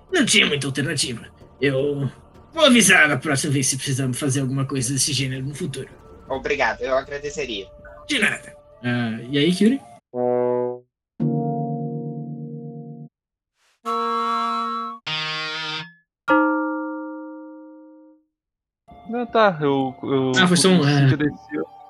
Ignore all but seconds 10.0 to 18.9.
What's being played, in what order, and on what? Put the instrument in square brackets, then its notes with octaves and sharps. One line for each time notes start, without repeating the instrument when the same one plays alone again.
[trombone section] B2
[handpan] D3 D#3 F3 A#3 C#4
[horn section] A#3 [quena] C#6 [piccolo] E6
[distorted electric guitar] D#3
[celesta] D#4 C5 A#5 D6 F6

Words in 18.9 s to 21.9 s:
não, tá, eu. eu Ah, foi só um- eu